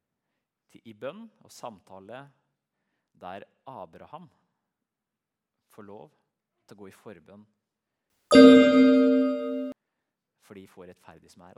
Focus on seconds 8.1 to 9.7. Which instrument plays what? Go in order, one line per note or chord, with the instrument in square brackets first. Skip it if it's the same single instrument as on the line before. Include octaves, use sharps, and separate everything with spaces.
[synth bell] C4 A#4 D5 D#6